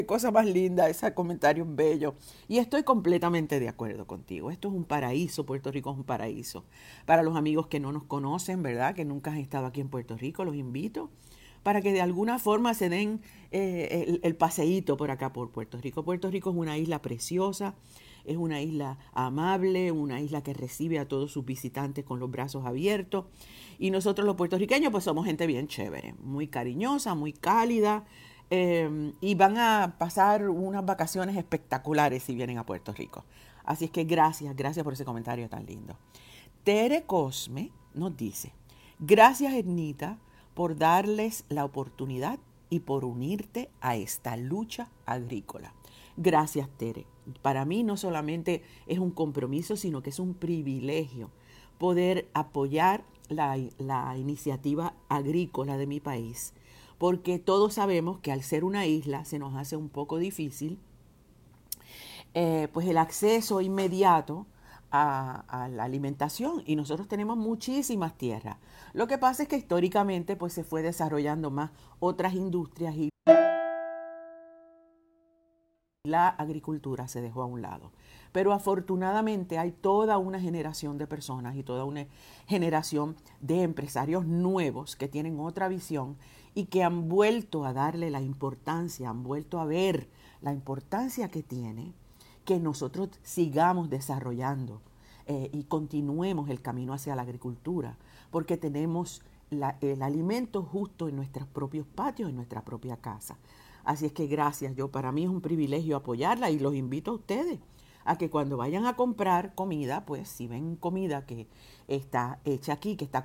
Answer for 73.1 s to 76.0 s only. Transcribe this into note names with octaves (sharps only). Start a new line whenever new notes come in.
E4 E5 G5